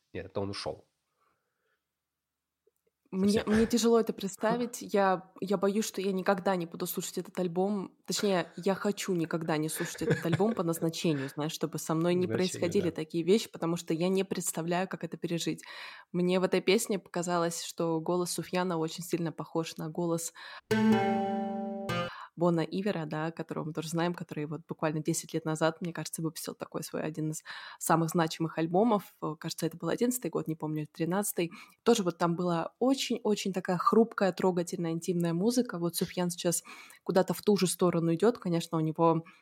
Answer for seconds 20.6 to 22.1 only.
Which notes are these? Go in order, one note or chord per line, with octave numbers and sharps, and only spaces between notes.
A3
G3
F3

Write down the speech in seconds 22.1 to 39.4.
Бона Ивера, да, которого мы тоже знаем, который вот буквально 10 лет назад, мне кажется, выпустил такой свой один из самых значимых альбомов. Кажется, это был 11 год, не помню, 13 Тоже вот там была очень-очень такая хрупкая, трогательная, интимная музыка. Вот Суфьян сейчас куда-то в ту же сторону идет. Конечно, у него